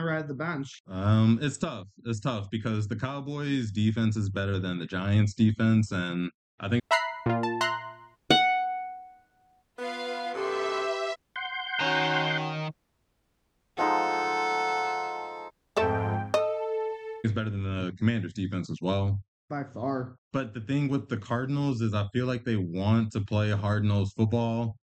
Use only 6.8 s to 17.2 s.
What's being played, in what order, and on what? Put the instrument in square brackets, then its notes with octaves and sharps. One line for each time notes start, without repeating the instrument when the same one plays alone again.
[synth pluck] E5 A#5 B5 F#6 C7
A#2 F4
A5
E5 A#5 C6 F#6
[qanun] F#5
[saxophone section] B3 [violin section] F4 B4 F5
[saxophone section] F#2 B2 A4 [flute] G4 [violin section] B4 C6 [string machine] E5
[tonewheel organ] F#5 C6 G6
[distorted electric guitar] D#3 A#5 [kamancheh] C#4 F#4
[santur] F3 G#3 D#4 [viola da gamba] A4 [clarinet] F#5
[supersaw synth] F2 G#2 G5 [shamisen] A3 A4 E5
[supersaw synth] A4 [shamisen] D#5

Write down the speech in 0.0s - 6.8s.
of ride the bench? Um, it's tough. It's tough because the Cowboys' defense is better than the Giants' defense, and I think